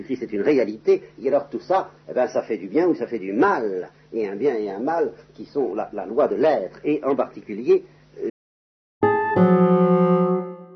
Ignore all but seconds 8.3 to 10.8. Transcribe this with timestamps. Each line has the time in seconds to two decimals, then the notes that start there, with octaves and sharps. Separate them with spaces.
9.03 G#4 A5
9.36 F3 F#3